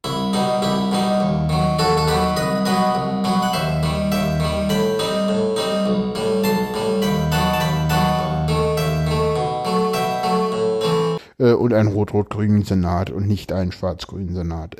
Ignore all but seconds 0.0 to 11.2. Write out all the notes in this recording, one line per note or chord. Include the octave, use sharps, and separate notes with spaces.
C2 E4
B2 G3 D#4
C2 E4 G4
B2 G3 D#4
D#2
D#3 F#3
D#2 F#4 A4
A4
D#3 F#3 G4 B4
C2 B4 D#5
B2 F#3 B3 B4 D#5
C2
B2 F#3 B3
F#5
D#2 C5 E5
D#3 G3
D#2 E5 G5
D#3 G3
A2 G5 B5
G3 C4 D#4
A2
G3 C4 D#4
B1
A2 G3
B1 A5 C6
A2 G3
D#2 G5 B5
D#3 F#3 B3 F#5 A5
A5
D#2 G5 B5
D#3 F#3 B3 F#5 A5
D#2
D#3 A3
D#2 E5 G5
D#3 A3
B2
F#3 A3
B2 E5 G5
F#3 A3
A2
E3 A3 C4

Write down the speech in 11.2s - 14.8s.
äh, und einen rot-rot-grünen Senat und nicht einen schwarz-grünen Senat.